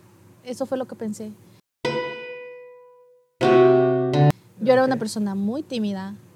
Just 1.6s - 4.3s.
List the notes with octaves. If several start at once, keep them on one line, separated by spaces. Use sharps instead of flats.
B4
C3 F#4 G4
D3